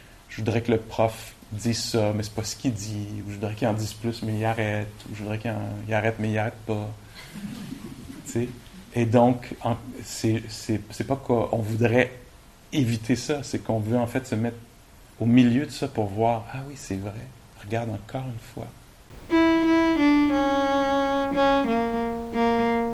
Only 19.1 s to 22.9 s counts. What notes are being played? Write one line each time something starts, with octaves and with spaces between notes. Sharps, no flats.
E4
E4
D4
C#4
C#4
A#3
A#3